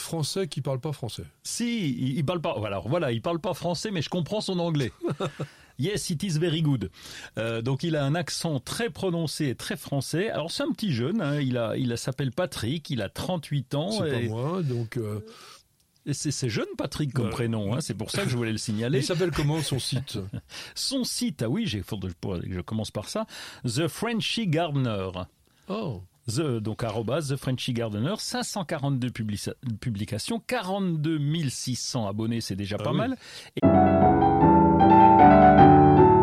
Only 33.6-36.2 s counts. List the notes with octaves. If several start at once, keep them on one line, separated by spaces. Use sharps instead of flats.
F#2 C#3 E3 G3 E5
F#5
E5
C#2 C#3 E3 F#5
G5
E2 C#3 E3 G3 A5
A2 E3 G3 G5
A5
G5
D2 D3 G3 F#5
E5
F#5
F#2 D3 F#3 G5
A2 F#3 A5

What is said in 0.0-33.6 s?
Français qui parle pas français. Si, il, il parle pas. Voilà, voilà, il parle pas français, mais je comprends son anglais. Yes, it is very good. Euh, donc il a un accent très prononcé et très français. Alors c'est un petit jeune. hein, il a, il s'appelle Patrick. Il a 38 ans. C'est pas moi, donc... euh, c'est jeune Patrick comme Ouais. prénom. Hein, c'est pour ça que je voulais le signaler. il s'appelle comment son site? Son site, ah oui, j'ai, faudrait que je commence par ça. The Frenchy Gardener. Oh The, donc The Frenchy Gardener, 542 publica- publications, 42 600 abonnés, c'est déjà Ah pas oui. mal. Et